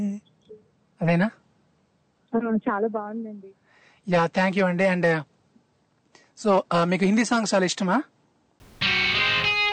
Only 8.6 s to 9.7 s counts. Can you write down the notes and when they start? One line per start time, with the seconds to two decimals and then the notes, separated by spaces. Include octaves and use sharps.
8.82 G3 F#4
9.14 G#3 C4
9.44 G#4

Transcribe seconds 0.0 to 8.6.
అదేనా ఆ, చాలా బాగుందండి యా థ్యాంక్ యూ అండి అండ్ సో మీకు హిందీ సాంగ్స్ చాలా ఇష్టమా